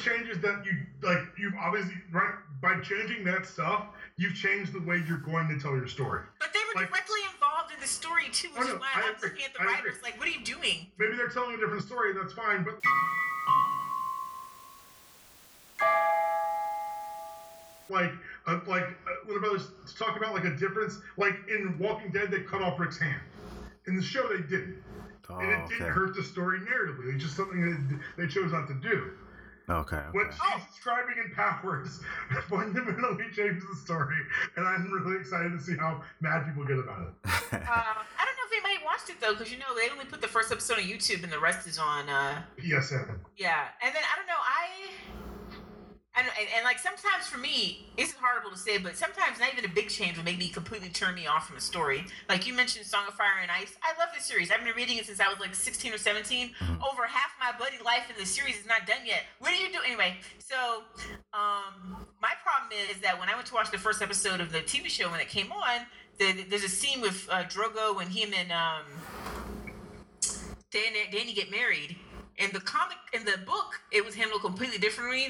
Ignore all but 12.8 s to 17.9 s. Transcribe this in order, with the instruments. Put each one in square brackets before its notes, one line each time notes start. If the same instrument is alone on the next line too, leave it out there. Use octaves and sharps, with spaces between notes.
[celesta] C#6 D#6 B6 C#7
C6 C#6
[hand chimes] E5 G#5 D6 G#6 C7